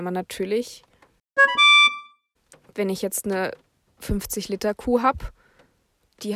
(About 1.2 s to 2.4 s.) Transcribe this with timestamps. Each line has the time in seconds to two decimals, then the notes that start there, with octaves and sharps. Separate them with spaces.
1.38 C#5
1.48 B5
1.58 D6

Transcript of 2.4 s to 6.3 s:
wenn ich jetzt eine 50 Liter Kuh habe, die